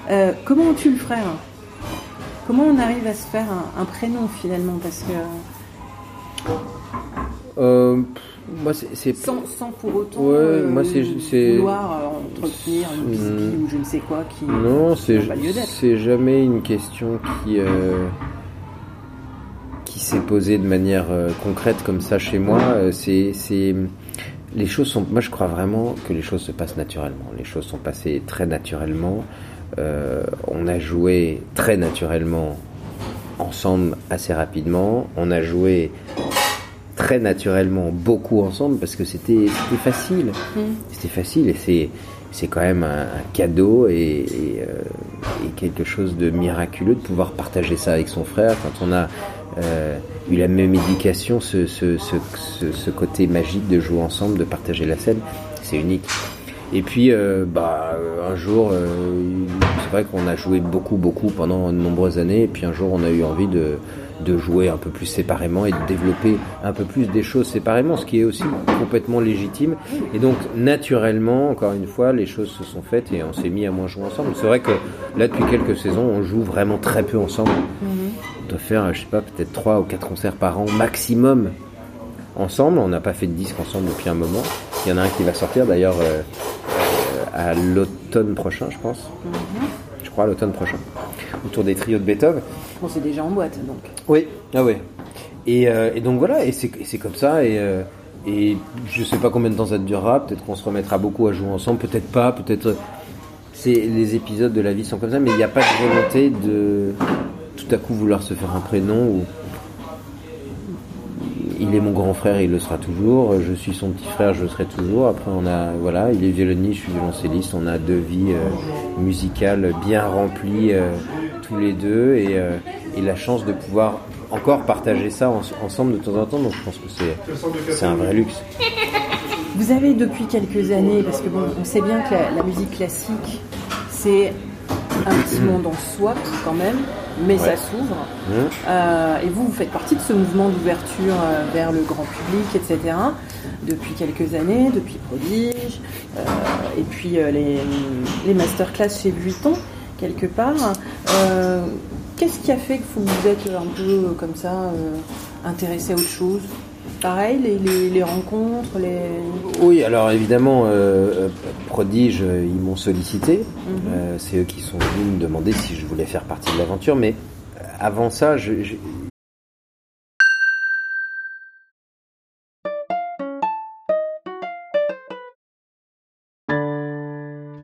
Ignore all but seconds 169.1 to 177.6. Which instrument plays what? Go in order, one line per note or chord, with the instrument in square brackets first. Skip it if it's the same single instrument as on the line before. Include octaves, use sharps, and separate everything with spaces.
[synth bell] G6
[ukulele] D5
F5
C#4
A5
D#5
F#4
F5
D5
C5
B4
[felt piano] D3 D4 D5 B5 G#6 A6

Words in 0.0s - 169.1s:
comment tu le frère? Comment on arrive à se faire un, prénom finalement Parce que. Euh, moi, c'est sans, sans, pour autant ouais, moi c'est vouloir euh, entretenir une ou je ne sais quoi qui non c'est jamais une question qui euh, qui s'est posée de manière concrète comme ça chez moi. C'est les choses sont moi je crois vraiment que les choses se passent naturellement. Les choses sont passées très naturellement euh, on a joué très naturellement ensemble assez rapidement. On a joué très naturellement beaucoup ensemble parce que c'était facile. Mm. C'était facile et c'est c'est quand même un, cadeau et, euh, et, quelque chose de miraculeux de pouvoir partager ça avec son frère quand on a euh, eu la même éducation, ce, ce, ce, ce, côté magique de jouer ensemble, de partager la scène, c'est unique. Et puis, euh, bah, un jour, euh, c'est vrai qu'on a joué beaucoup, beaucoup pendant de nombreuses années. Et puis un jour, on a eu envie de, de jouer un peu plus séparément et de développer un peu plus des choses séparément, ce qui est aussi complètement légitime. Et donc, naturellement, encore une fois, les choses se sont faites et on s'est mis à moins jouer ensemble. C'est vrai que là, depuis quelques saisons, on joue vraiment très peu ensemble. On doit faire, je sais pas, peut-être trois ou quatre concerts par an maximum ensemble. On n'a pas fait de disque ensemble depuis un moment. Il y en a un qui va sortir d'ailleurs euh, à l'automne prochain, je pense. Mhm. Je crois à l'automne prochain. Autour des trios de Beethoven. Bon, c'est déjà en boîte donc. Oui, ah. Et, euh, et donc voilà, et c'est comme ça. Et, euh, et je sais pas combien de temps ça durera. Peut-être qu'on se remettra beaucoup à jouer ensemble, peut-être pas, peut-être. C'est les épisodes de la vie sont comme ça, mais il n'y a pas de volonté de tout à coup vouloir se faire un prénom ou il est mon grand frère, il le sera toujours. Je suis son petit frère, je le serai toujours. Après, on a, voilà, il est violoniste, je suis violoncelliste. On a deux vies euh, musicales bien remplies euh, tous les deux euh, et, la chance de pouvoir encore partager ça ensemble de temps en temps. Donc, je pense que c'est, un vrai luxe. Vous avez depuis quelques années, parce que bon, on sait bien que la musique classique, c'est un petit monde en soi quand même, mais ça s'ouvre. Mmh. Euh, et vous, vous faites partie de ce mouvement d'ouverture euh, vers le grand public, etc. Depuis quelques années, depuis Prodige, euh, et puis les, les masterclass chez Vuitton, quelque part. Qu'est-ce qui a fait que vous vous êtes un peu comme ça intéressé à autre chose? Pareil, les, rencontres les... Oui, alors évidemment, euh, Prodige, ils m'ont sollicité. Mhm. Euh, c'est eux qui sont venus me demander si je voulais faire partie de l'aventure. Mais avant ça, j'ai